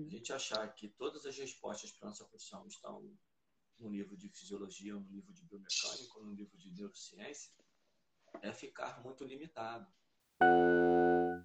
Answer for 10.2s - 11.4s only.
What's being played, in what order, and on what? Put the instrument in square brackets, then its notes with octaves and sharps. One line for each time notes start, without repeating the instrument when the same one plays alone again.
[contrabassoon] F2 [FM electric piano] F#5 F#6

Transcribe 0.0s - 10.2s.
A gente achar que todas as respostas para nossa profissão estão no livro de fisiologia, no livro de biomecânica, no livro de neurociência, é ficar muito limitado.